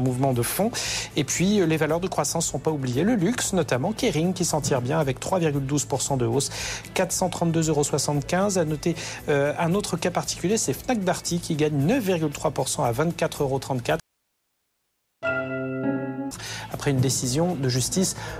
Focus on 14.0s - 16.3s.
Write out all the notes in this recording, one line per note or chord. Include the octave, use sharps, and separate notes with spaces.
C3 E5 F6 E7
C#4